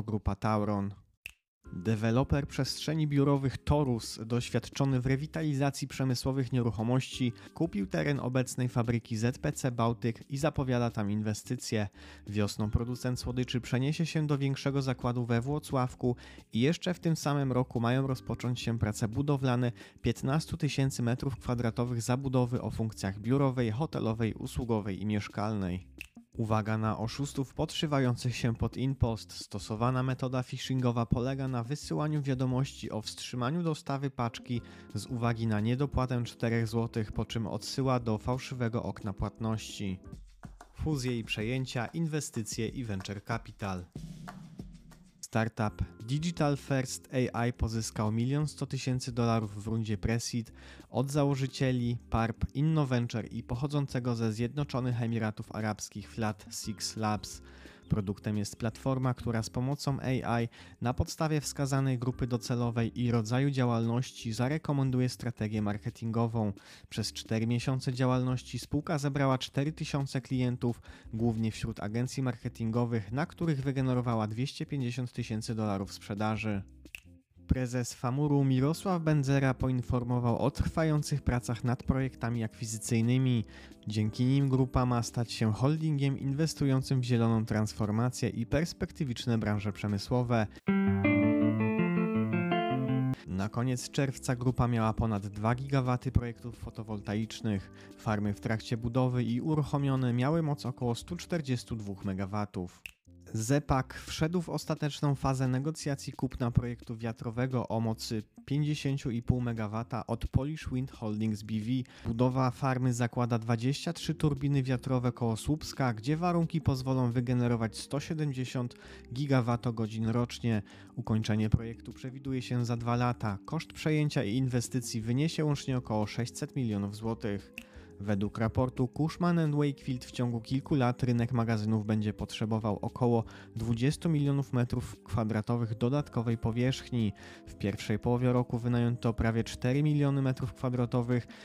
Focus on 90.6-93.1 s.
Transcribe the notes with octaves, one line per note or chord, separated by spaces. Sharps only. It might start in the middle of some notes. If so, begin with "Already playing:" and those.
G3
G2
A2 D4
A3
A2
A3
F3
A3
A2
F3
A3 F4
C3
C3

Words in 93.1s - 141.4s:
Na koniec czerwca grupa miała ponad 2 GW projektów fotowoltaicznych. Farmy w trakcie budowy i uruchomione miały moc około 142 MW. Zepak wszedł w ostateczną fazę negocjacji kupna projektu wiatrowego o mocy 50,5 MW od Polish Wind Holdings BV. Budowa farmy zakłada 23 turbiny wiatrowe koło Słupska, gdzie warunki pozwolą wygenerować 170 GWh rocznie. Ukończenie projektu przewiduje się za dwa lata. Koszt przejęcia i inwestycji wyniesie łącznie około 600 milionów złotych. Według raportu Cushman Wakefield w ciągu kilku lat rynek magazynów będzie potrzebował około 20 milionów metrów kwadratowych dodatkowej powierzchni. W pierwszej połowie roku wynajęto prawie 4 miliony metrów kwadratowych,